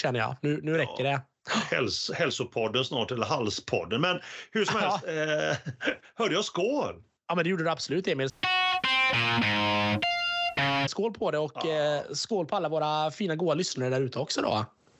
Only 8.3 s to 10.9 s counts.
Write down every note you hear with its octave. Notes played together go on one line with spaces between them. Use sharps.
F#4
C4
A#2
G#2
F5
C#3